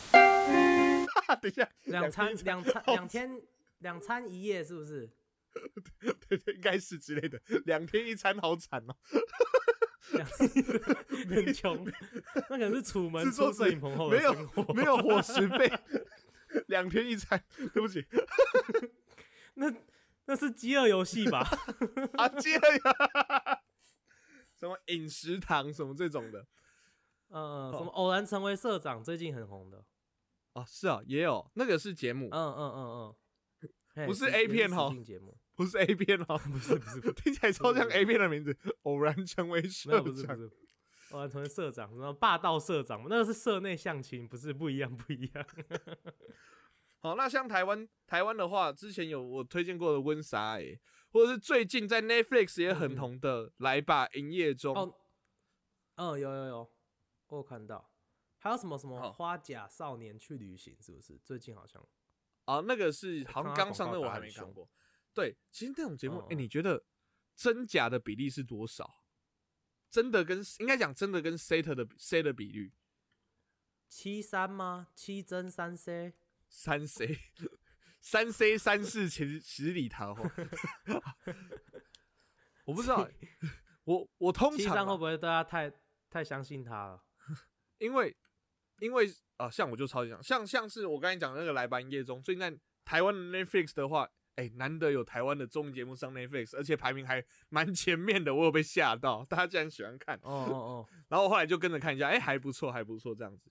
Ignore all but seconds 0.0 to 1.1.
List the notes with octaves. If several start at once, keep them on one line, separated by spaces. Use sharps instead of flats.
G4 F5
C#4 F4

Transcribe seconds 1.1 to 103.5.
等一下，两餐两餐好两天两餐一夜是不是？对对，应该是之类的，两天一餐好惨哦。两很穷，那可能是楚门制作出摄影棚后的没有。没有伙食费，两天一餐，对不起那那是饥饿游戏吧？啊，饥饿呀，什么饮食堂什么这种的嗯，什么偶然成为社长，最近很红的。哦，是啊，也有那个是节目，嗯嗯嗯 嗯，不是 A 片实哦境节目，不是 A 片哦， 不是不是听起来超像 A 片的名字，偶然成为没社长不是不。是，偶然成为社长，什么霸道社长，那个是社内相亲，不是不一样不一样。好，那像台湾台湾的话，之前有我推荐过的温莎哎，或者是最近在 Netflix 也很红的《来吧营业中》，哦，嗯，有有有，我有看到。还有什么什么花甲少年去旅行，是不是？最近好像啊，那个是好像刚上，那我还没看过。对，其实那种节目，哎、你觉得真假的比例是多少？真的跟应该讲真的跟 set 的 set 的比率，七三吗？七真三 C？三 C 三 C 三世十十里桃花，我不知道欸、我我通常会不会大家太太相信他了？因为 因为啊，像我就超级想，像像是我刚才讲的那个来吧营业中，最近在台湾的 Netflix 的话，哎、难得有台湾的综艺节目上 Netflix，而且排名还蛮前面的，我有被吓到，大家竟然喜欢看，哦哦哦， 然后我后来就跟着看一下，哎、还不错，还不错这样子。